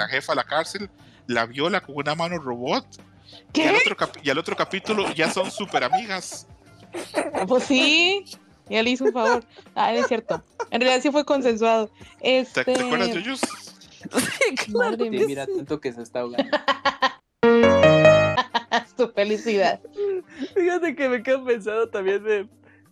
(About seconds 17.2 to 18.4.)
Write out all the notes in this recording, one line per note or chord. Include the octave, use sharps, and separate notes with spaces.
A#3 A#4
F#2 C#5
D#3 D#5
G#1 D#5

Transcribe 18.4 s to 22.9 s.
tu felicidad. Fíjate que me quedo pensando también de